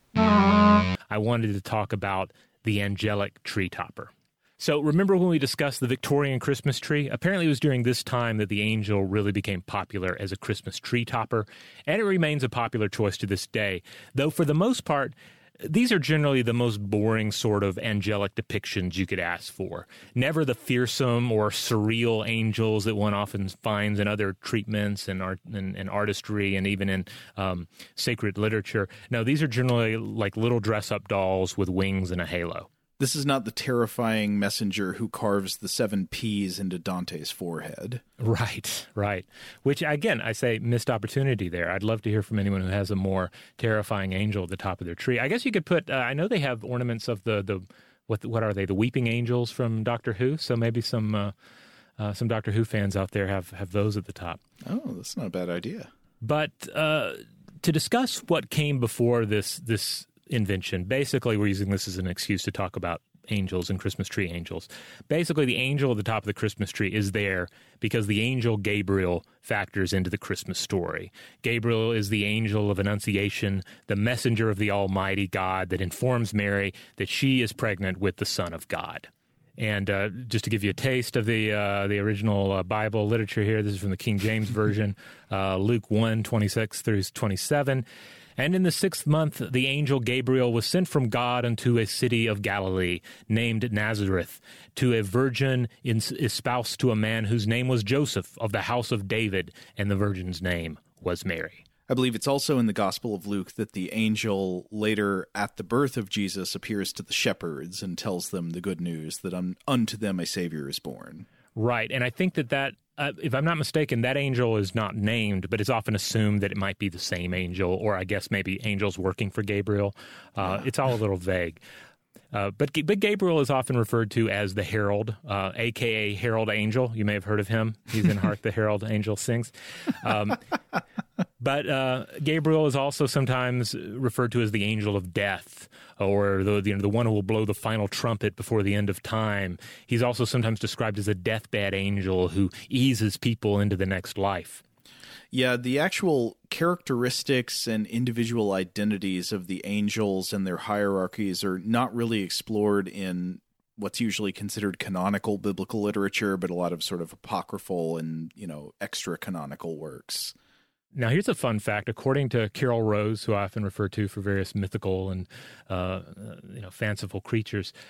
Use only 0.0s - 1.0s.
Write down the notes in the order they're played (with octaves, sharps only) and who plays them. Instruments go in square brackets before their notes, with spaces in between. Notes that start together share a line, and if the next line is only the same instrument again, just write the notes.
[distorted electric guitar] F#2 [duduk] A3
[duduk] G#3
G3
G#3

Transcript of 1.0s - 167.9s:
I wanted to talk about the angelic tree topper. So remember when we discussed the Victorian Christmas tree? Apparently, it was during this time that the angel really became popular as a Christmas tree topper, and it remains a popular choice to this day. Though for the most part, these are generally the most boring sort of angelic depictions you could ask for. Never the fearsome or surreal angels that one often finds in other treatments and art and, and artistry and even in um, sacred literature. No, these are generally like little dress up dolls with wings and a halo. This is not the terrifying messenger who carves the seven P's into Dante's forehead. Right, right. Which, again, I say missed opportunity there. I'd love to hear from anyone who has a more terrifying angel at the top of their tree. I guess you could put, uh, I know they have ornaments of the, the what, what are they, the weeping angels from Doctor Who? So maybe some. Uh, uh, some Doctor Who fans out there have, have those at the top. Oh, that's not a bad idea. But uh, to discuss what came before this this invention. Basically, we're using this as an excuse to talk about angels and Christmas tree angels. Basically, the angel at the top of the Christmas tree is there because the angel Gabriel factors into the Christmas story. Gabriel is the angel of Annunciation, the messenger of the Almighty God that informs Mary that she is pregnant with the Son of God. And uh, just to give you a taste of the uh, the original uh, Bible literature here, this is from the King James Version, uh, Luke 1, 26 through 27. And in the sixth month, the angel Gabriel was sent from God unto a city of Galilee named Nazareth to a virgin espoused to a man whose name was Joseph of the house of David, and the virgin's name was Mary. I believe it's also in the Gospel of Luke that the angel later at the birth of Jesus appears to the shepherds and tells them the good news that unto them a Savior is born. Right. And I think that that uh, if I'm not mistaken, that angel is not named, but it's often assumed that it might be the same angel, or I guess maybe angels working for Gabriel. Uh, yeah. It's all a little vague. Uh, but, but Gabriel is often referred to as the herald, uh, aka Herald Angel. You may have heard of him. He's in Hark the Herald Angel Sings. Um, but uh, Gabriel is also sometimes referred to as the angel of death, or the you know, the one who will blow the final trumpet before the end of time. He's also sometimes described as a deathbed angel who eases people into the next life. Yeah, the actual characteristics and individual identities of the angels and their hierarchies are not really explored in what's usually considered canonical biblical literature, but a lot of sort of apocryphal and, you know, extra canonical works. Now, here's a fun fact. According to Carol Rose, who I often refer to for various mythical and uh, you know fanciful creatures,